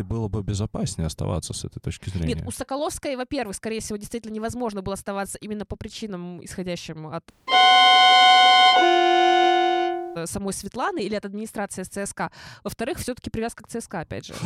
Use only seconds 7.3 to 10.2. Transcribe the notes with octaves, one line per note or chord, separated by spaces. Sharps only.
F#5 C6
F4 F#5